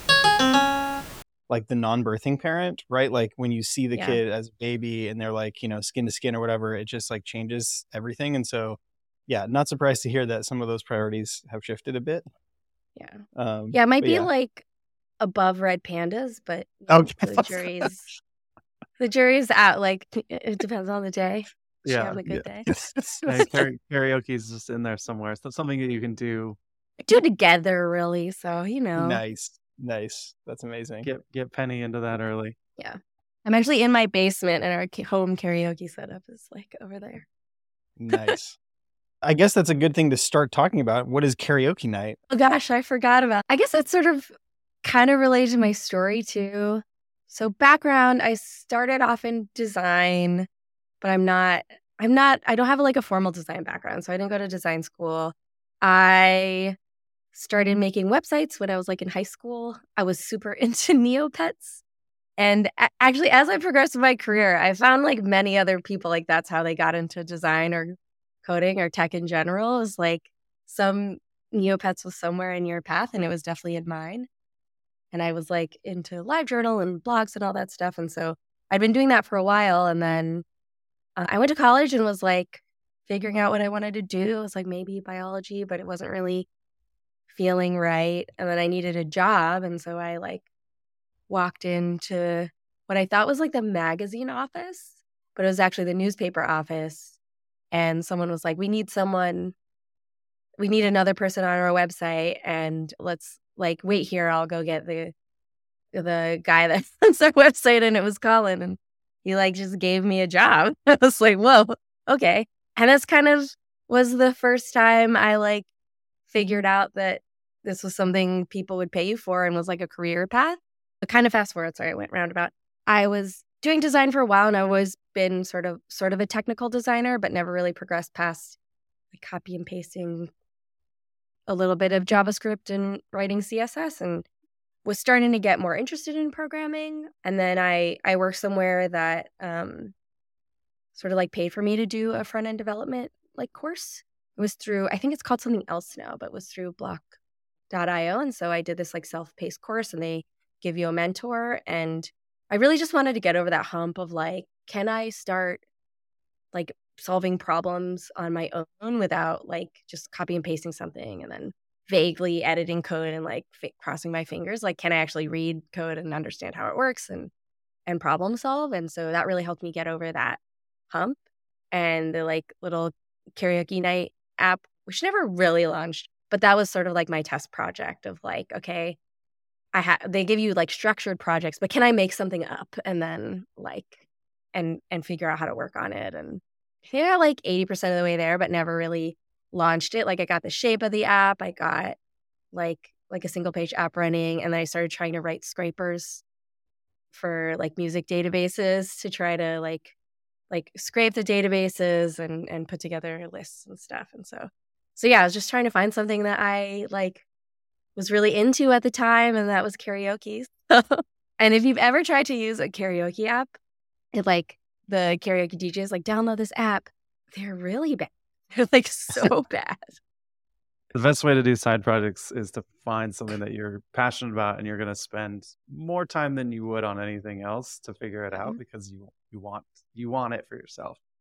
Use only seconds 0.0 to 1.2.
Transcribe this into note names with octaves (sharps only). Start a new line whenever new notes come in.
C#5
G#4
C4
C#4